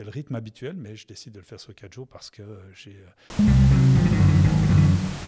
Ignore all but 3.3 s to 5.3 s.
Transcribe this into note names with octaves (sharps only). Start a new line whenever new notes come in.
G#3
C2 G3
C3 F#3
G#1 F3
D3
D#3
F#2 D3
E3
G#1 D#3
F#3
F#2 D3 F3
E3